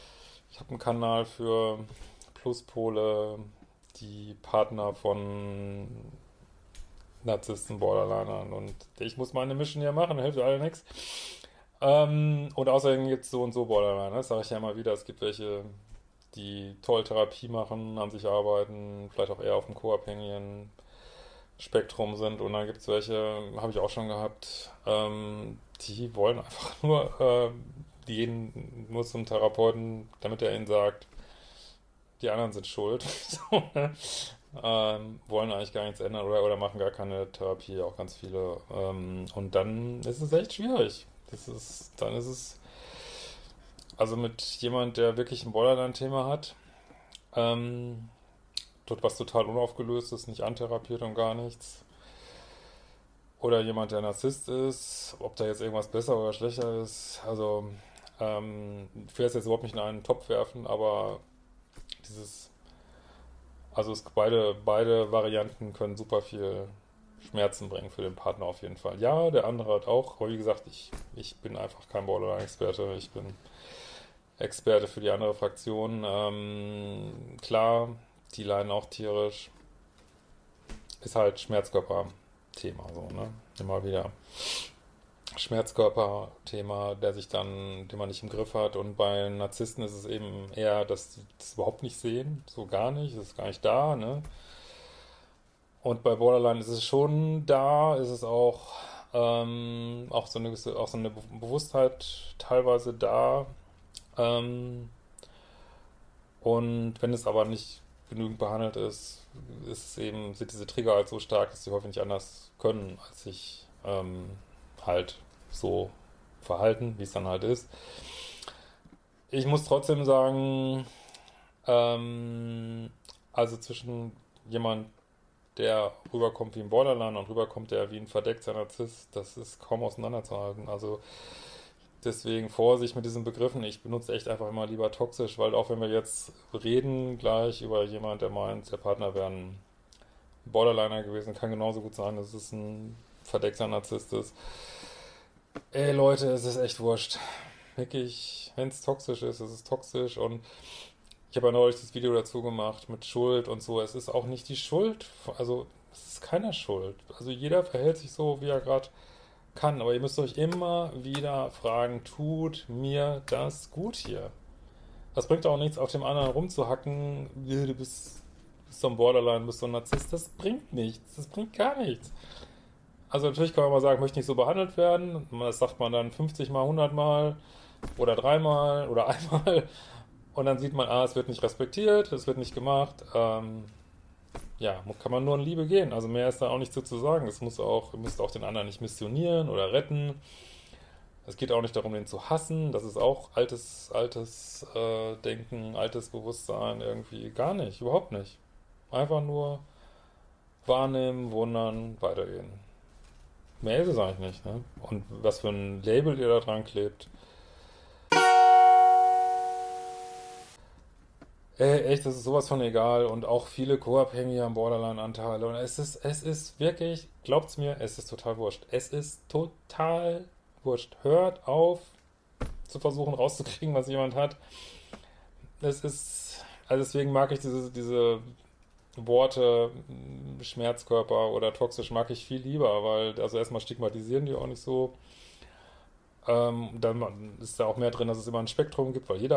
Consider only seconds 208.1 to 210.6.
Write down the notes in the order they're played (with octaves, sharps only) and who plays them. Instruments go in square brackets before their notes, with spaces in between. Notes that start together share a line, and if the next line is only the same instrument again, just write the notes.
[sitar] F#4 A#4